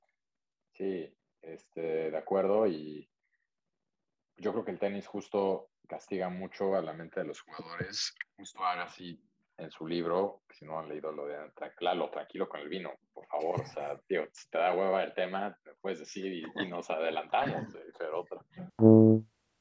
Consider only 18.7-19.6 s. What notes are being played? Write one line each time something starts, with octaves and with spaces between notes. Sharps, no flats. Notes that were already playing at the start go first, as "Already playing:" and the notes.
A2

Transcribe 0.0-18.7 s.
Sí, este, de acuerdo. Y yo creo que el tenis justo castiga mucho a la mente de los jugadores. Justo haga así en su libro, si no han leído lo de Lalo, tranquilo con el vino, por favor. O sea, tío, si te da hueva el tema, me puedes decir y, y nos adelantamos, eh, pero otra.